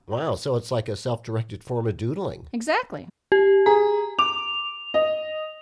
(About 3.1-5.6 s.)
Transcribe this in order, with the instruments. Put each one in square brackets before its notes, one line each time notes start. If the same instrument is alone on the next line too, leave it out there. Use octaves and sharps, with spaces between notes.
[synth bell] G4
[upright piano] G#4 [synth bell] A#5
[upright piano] D6 [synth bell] F7
[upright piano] D#5